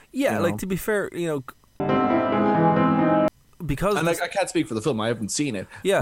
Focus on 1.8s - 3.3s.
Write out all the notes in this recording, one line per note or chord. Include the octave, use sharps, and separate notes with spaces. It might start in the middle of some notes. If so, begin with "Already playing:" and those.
Already playing: D3 G3 D#4
C4
E4
G#3
E3
C4
D#4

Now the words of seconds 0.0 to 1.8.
yeah. You Like to be fair, you know,